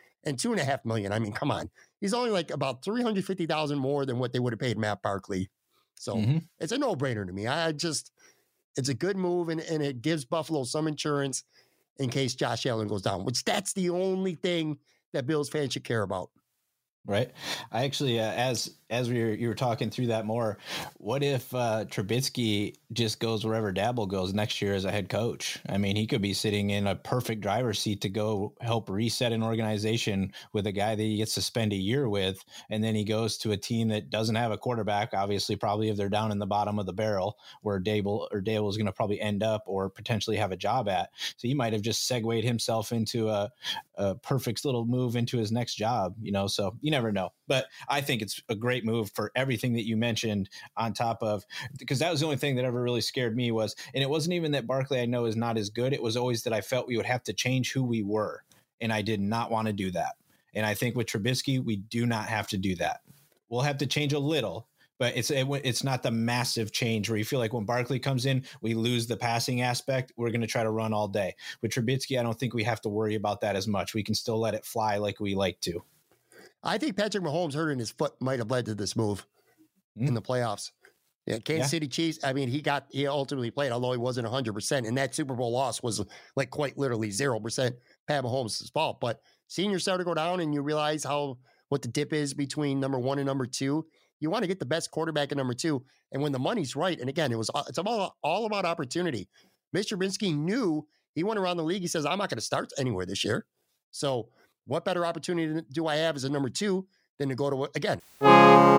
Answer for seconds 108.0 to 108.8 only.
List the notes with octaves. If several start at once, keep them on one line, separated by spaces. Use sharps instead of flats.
C#3 F3 G#3 G#4